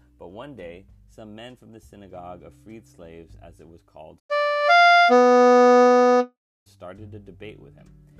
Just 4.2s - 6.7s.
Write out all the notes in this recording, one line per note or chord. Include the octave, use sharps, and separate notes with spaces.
D5
F5
B3